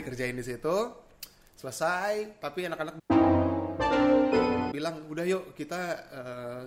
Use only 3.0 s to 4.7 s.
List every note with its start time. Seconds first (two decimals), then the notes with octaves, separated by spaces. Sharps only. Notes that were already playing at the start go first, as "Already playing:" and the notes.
3.10 F#2 E3 C4 C#4 D#4 E4
3.79 A#1 C5 D5 A5
3.91 C4 D4 A#4
4.32 A#1 F#2 B3 A4 C6 D#7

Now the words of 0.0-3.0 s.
dikerjain di situ. Selesai, tapi anak-anak